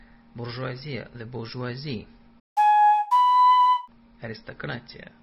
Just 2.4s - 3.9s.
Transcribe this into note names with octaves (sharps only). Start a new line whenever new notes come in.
G#5
B5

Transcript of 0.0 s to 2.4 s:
Буржуазия. The bourgeoisie.